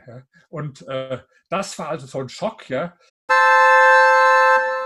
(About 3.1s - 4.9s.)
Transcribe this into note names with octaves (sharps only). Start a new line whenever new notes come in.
C5 A5 E6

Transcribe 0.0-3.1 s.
Ja. Und äh, das war also so ein Schock, ja.